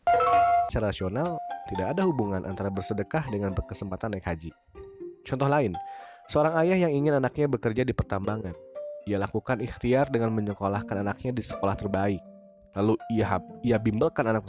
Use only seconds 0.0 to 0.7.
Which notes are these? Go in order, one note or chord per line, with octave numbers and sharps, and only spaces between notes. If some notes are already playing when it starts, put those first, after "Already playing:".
F5
B4
E6
C#6
F5